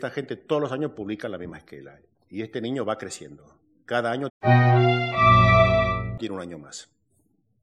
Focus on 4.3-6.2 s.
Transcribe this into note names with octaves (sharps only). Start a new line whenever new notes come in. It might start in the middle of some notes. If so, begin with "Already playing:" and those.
B2 F#4 D#5 G5
F5
A#1 F#2 E5 D6